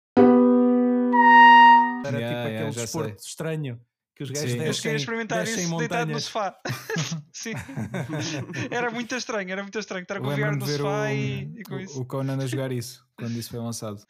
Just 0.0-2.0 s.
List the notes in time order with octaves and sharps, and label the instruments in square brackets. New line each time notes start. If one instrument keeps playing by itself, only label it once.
[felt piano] B3 G4 F#5
[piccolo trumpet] A#5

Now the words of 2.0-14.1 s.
Era yeah, tipo yeah, aquele desporto sei. estranho que os gajos descem, queria experimentar descem isso montanhas. deitado no sofá. Sim. era muito estranho, era muito estranho estar com o VR no sofá o, e, e, com o, isso. O Conan a jogar isso quando isso foi lançado.